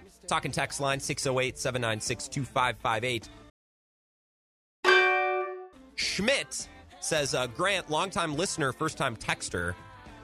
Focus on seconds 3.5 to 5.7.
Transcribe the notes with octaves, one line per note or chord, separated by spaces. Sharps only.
F#4 D5 G6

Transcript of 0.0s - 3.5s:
Talking text line 608 796 2558.